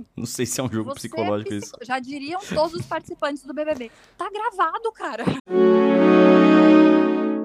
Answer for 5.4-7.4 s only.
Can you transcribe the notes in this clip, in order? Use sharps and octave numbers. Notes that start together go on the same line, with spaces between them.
F#3 A3 C#4 F#4
D#4